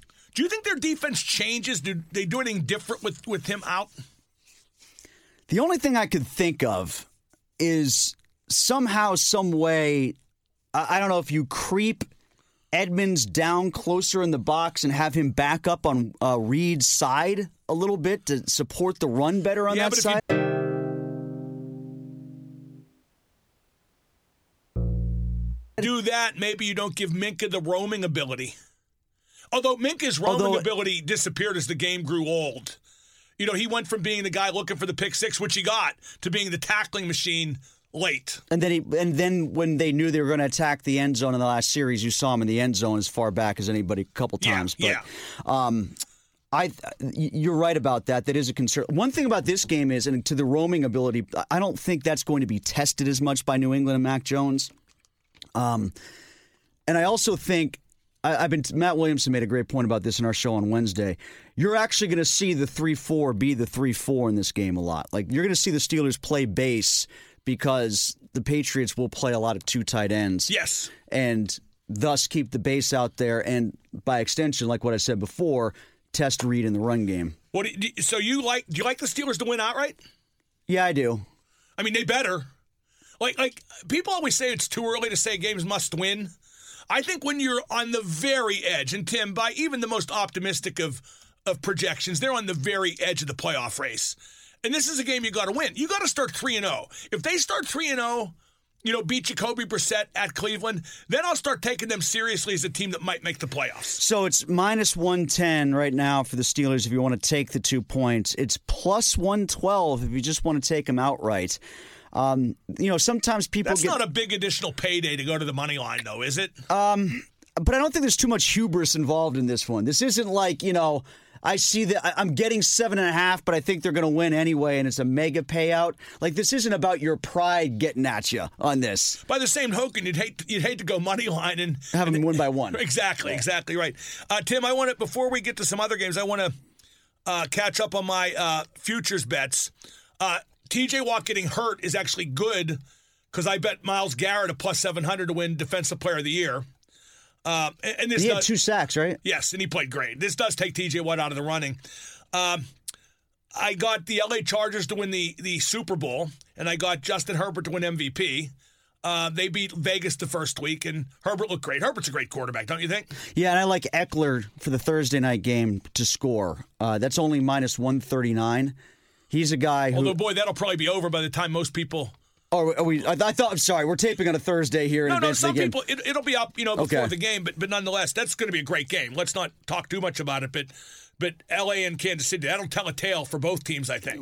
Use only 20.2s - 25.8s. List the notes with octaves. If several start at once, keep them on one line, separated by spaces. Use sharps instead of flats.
C3 D#3 G3 E5
A#1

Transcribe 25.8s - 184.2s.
if you do that, maybe you don't give Minkah the roaming ability. Although Minkah's roaming Although- ability disappeared as the game grew old. You know, he went from being the guy looking for the pick six, which he got, to being the tackling machine late. And then he, and then when they knew they were going to attack the end zone in the last series, you saw him in the end zone as far back as anybody a couple Yeah, times. But yeah. um, I, you're right about that. That is a concern. One thing about this game is, and to the roaming ability, I don't think that's going to be tested as much by New England and Mac Jones. Um, and I also think I, I've been Matt Williamson made a great point about this in our show on Wednesday. You're actually going to see the three four be the three four in this game a lot. Like you're going to see the Steelers play base because the Patriots will play a lot of two tight ends. Yes. and thus keep the base out there, and by extension, like what I said before, test Reed in the run game. What? Do you, so you like? Do you like the Steelers to win outright? Yeah, I do. I mean, they better. Like, like people always say it's too early to say games must win. I think when you're on the very edge, and Tim, by even the most optimistic of of projections, they're on the very edge of the playoff race. And this is a game you got to win. You got to start three and zero. If they start three and zero, you know, beat Jacoby Brissett at Cleveland, then I'll start taking them seriously as a team that might make the playoffs. So it's minus 110 right now for the Steelers if you want to take the two points. It's plus 112 if you just want to take them outright. Um, you know, sometimes people That's get. not a big additional payday to go to the money line, though, is it? But I don't think there's too much hubris involved in this one. This isn't like, you know, I see that I'm getting seven and a half, but I think they're going to win anyway, and it's a mega payout. Like, this isn't about your pride getting at you on this. By the same token, you'd hate you'd hate to go money line and Have them win by one. Exactly, exactly right. Uh, Tim, I want to before we get to some other games, I want to uh, catch up on my uh, futures bets. Uh, TJ Watt getting hurt is actually good because I bet Myles Garrett a plus 700 to win Defensive Player of the Year. Um, and, this He had does- two sacks, right? Yes, and he played great. This does take TJ Watt out of the running. Um, I got the LA Chargers to win the, the Super Bowl, and I got Justin Herbert to win MVP. Uh, they beat Vegas the first week, and Herbert looked great. Herbert's a great quarterback, don't you think? Yeah, and I like Ekeler for the Thursday night game to score. Uh, that's only minus 139. He's a guy who. Although, boy, that'll probably be over by the time most people. Oh, are we, I, I thought. I'm sorry. We're taping on a Thursday here in No, no, advance of some people it, it'll be up, you know, before Okay. the game, but but nonetheless, that's going to be a great game. Let's not talk too much about it, but but LA and Kansas City, that'll tell a tale for both teams, I think.